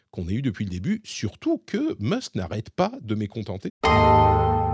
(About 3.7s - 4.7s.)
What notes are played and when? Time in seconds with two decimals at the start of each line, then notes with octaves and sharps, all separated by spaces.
3.84 D#2 G#2 A4 D#5 G5 C6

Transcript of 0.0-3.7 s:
qu'on ait eu depuis le début, surtout que Musk n'arrête pas de mécontenter